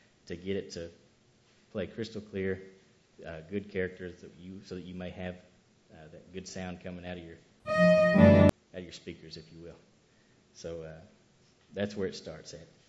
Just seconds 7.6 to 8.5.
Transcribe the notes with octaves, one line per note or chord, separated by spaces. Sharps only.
F3 D#5
F#2 D3 E3 G3 A3 D4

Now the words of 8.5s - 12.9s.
out of your speakers, if you will. So uh, that's where it starts at.